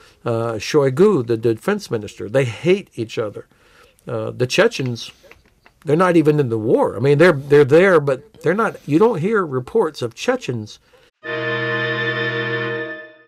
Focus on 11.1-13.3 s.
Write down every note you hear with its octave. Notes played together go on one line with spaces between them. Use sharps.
B2 G#3 E4 F4 A#4 D#5 A6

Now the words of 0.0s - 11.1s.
uh, Shoigu, the defense minister. They hate each other. Uh, the Chechens they're not even in the war. I mean, they're they're there, but they're not. You don't hear reports of Chechens